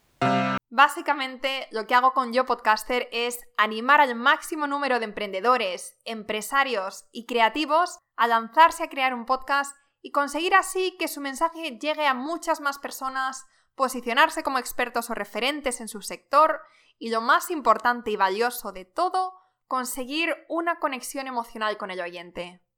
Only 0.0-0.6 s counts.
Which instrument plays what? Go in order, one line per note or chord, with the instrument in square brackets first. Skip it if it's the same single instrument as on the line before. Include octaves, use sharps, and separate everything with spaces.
[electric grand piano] C3 G3 F5